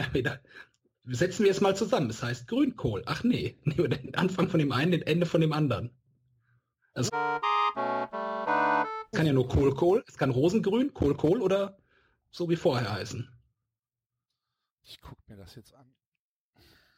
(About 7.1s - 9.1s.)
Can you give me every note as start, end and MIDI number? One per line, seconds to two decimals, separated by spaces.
7.12 7.37 50
7.12 7.37 70
7.43 7.69 68
7.43 7.69 82
7.43 7.69 84
7.43 7.69 86
7.43 7.69 87
7.76 8.04 47
7.76 8.04 57
7.76 8.04 61
8.13 8.44 55
8.13 8.44 57
8.46 8.82 50
8.46 8.82 57
8.46 8.82 62
8.46 8.82 63
8.46 8.82 71
8.84 9.01 69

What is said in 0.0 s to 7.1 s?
ja wieder. Setzen wir es mal zusammen. Es heißt Grünkohl. Ach nee, nehmen wir den Anfang von dem einen, den Ende von dem anderen. Also